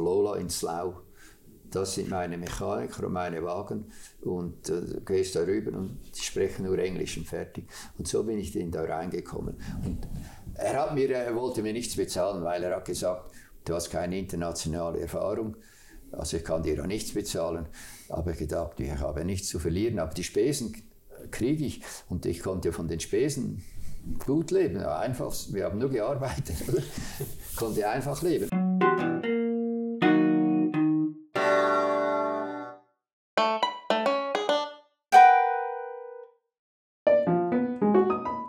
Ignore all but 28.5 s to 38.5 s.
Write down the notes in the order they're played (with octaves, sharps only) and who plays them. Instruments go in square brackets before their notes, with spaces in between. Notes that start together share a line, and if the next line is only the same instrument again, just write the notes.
[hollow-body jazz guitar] F#3
E2 F#4 G4 C6
G2 B2 E3
A#3
D#3 F#3 A#3 D#4 F#4
D#3
[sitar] B2 [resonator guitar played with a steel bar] G3 [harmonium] A3 [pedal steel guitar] D4
[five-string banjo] A3
B5
A3
C#4
G#4
D4
[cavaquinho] A#4 B4 F#5 G5
[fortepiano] D5
F3
B3
G#3
F#4
D#6
B5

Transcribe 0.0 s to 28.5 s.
Lola in Slough. Das sind meine Mechaniker und meine Wagen und äh, gehst da rüber und die sprechen nur Englisch und fertig. Und so bin ich dann da reingekommen. Und er, hat mir, er wollte mir nichts bezahlen, weil er hat gesagt, du hast keine internationale Erfahrung, also ich kann dir auch nichts bezahlen. Aber ich gedacht, ich habe nichts zu verlieren, aber die Spesen kriege ich und ich konnte von den Spesen gut leben. Einfach, wir haben nur gearbeitet, konnte einfach leben.